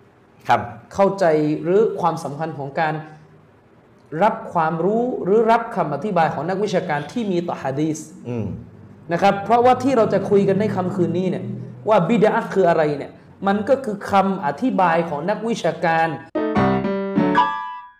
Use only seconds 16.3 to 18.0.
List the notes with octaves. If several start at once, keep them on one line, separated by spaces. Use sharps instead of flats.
A3 D#4
C2 G3 F#5 C#6
G3
D3 F#3 A3
A5 B5 D6 G#6